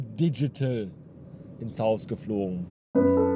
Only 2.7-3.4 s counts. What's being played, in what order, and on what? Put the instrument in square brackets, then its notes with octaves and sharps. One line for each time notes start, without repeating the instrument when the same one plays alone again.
[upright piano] F#2 B4
A4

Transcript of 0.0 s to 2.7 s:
Digital ins Haus geflogen.